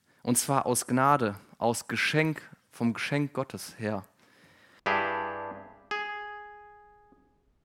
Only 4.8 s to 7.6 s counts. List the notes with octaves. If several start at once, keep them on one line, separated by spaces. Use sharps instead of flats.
G2 D4 E4 G4 G#4
G#4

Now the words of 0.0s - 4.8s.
Und zwar aus Gnade, aus Geschenk, vom Geschenk Gottes her.